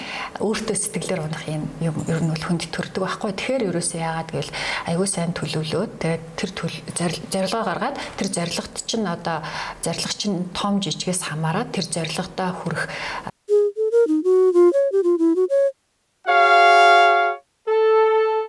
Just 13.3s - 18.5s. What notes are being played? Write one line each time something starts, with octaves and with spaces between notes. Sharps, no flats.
G#4
A4
A#4
D#4
F#4
F4
C#5
G4
F4
E4
F#4
C#5
F#4 G#4 C#5 F5
A4